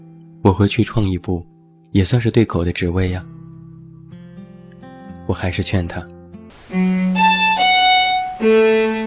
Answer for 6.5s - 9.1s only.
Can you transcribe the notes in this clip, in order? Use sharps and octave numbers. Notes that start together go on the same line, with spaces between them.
F#3
A5
F#5
A3